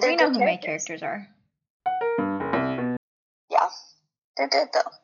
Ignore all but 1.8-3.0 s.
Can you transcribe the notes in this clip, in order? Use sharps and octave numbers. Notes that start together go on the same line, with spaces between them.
F#5
A#4
G2
F#1
C2
B2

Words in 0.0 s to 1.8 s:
Like, we know who my characters. characters are.